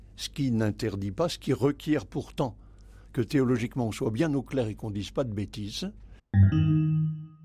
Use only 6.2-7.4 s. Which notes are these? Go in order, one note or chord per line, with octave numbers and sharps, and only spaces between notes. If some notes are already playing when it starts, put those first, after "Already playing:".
G2
E2
D#3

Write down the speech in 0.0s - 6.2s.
ce qui n'interdit pas, ce qui requiert pourtant que théologiquement on soit bien au clair et qu'on dise pas de bêtises,